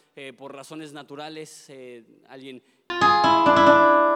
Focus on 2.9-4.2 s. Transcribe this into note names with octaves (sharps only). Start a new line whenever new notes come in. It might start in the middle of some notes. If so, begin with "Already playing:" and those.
Already playing: F4
G#4
E4
D4
E4
D4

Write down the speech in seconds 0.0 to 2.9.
eh, por razones naturales, alguien